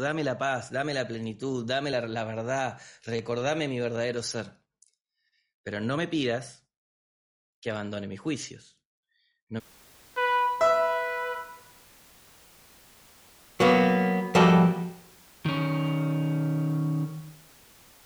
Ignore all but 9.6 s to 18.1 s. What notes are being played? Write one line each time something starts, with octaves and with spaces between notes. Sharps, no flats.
B4
B4 E5
F#3 A#3 B3
F3 G3 A#3 F#4 A4 D#5
D#3 C#4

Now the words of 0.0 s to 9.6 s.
dame la paz, dame la plenitud, dame la, la verdad, recordame mi verdadero ser. Pero no me pidas que abandone mis juicios, no